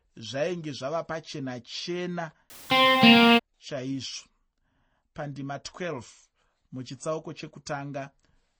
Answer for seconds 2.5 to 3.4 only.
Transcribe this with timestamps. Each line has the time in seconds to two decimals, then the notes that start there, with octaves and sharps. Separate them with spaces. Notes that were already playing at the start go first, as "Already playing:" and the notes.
2.71 C4
3.03 A#3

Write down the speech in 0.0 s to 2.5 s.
zvainge zvava pachena chena